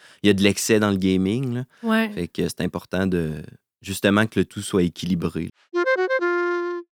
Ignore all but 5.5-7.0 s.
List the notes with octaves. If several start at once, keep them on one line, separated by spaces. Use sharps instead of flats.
F4
C5
F#4
C5
F4